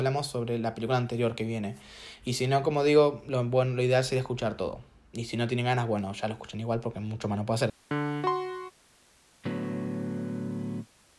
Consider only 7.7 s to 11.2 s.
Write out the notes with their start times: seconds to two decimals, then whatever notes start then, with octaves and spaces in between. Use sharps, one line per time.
7.91 D3
8.24 F#4 C6
9.45 A2 D3 F#3 B3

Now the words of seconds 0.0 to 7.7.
hablamos sobre la película anterior que viene. Y si no, como digo, lo, bueno, lo ideal sería escuchar todo. Y si no tienen ganas, bueno, ya lo escuchan igual porque mucho más no puedo hacer.